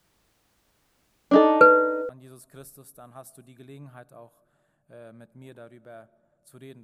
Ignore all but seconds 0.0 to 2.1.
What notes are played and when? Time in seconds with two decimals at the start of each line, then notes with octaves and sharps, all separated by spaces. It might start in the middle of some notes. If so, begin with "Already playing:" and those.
1.31 D4 D#4 A4
1.61 B4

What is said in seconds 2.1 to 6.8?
an Jesus Christus, dann hast du die Gelegenheit auch äh, mit mir darüber zu reden.